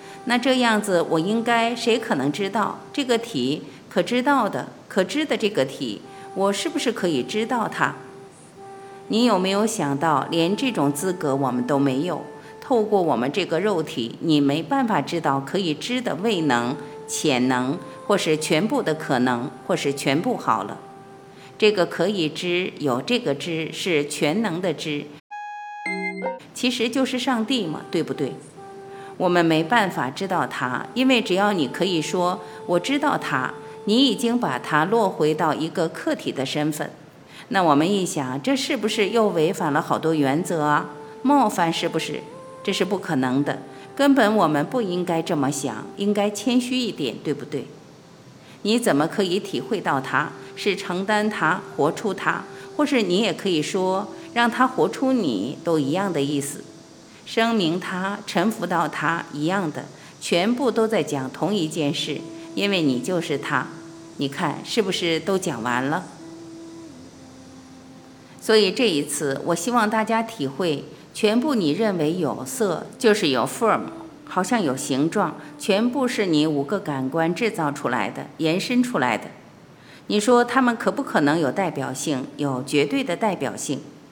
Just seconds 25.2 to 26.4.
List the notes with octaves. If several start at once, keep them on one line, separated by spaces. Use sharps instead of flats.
G#5
F#3 E4 G4 C7
B3 C5 A#5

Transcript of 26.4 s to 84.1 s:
其实就是上帝嘛，对不对？我们没办法知道它，因为只要你可以说我知道它，你已经把它落回到一个客体的身份。那我们一想，这是不是又违反了好多原则啊？冒犯是不是？这是不可能的，根本我们不应该这么想，应该谦虚一点，对不对？你怎么可以体会到它？是承担它，活出它，或是你也可以说让它活出你，都一样的意思。声明它，臣服到它，一样的，全部都在讲同一件事，因为你就是它。你看是不是都讲完了？所以这一次，我希望大家体会，全部你认为有色就是有 form，好像有形状，全部是你五个感官制造出来的、延伸出来的。你说他们可不可能有代表性、有绝对的代表性？